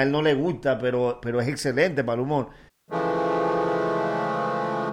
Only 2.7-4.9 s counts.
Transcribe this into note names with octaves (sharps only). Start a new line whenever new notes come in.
C#3 E3 F3 G#3 A3